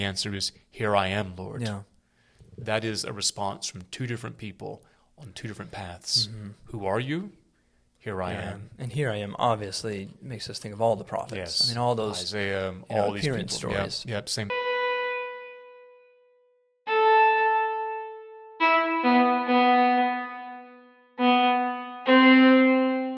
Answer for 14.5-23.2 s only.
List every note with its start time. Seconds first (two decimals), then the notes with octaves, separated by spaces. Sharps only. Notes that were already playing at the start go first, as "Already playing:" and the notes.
Already playing: B4
16.87 A4
18.60 E4
19.04 B3
19.47 B3
21.19 B3
22.06 C4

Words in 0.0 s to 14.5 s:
answer is, Here I am, Lord. Yeah. That is a response from two different people on two different paths. Mm-hmm. Who are you? Here I Yeah. am. And here I am obviously makes us think of all the prophets. I mean, all those. Isaiah, know, all these appearance people. Yep, stories. Yep, same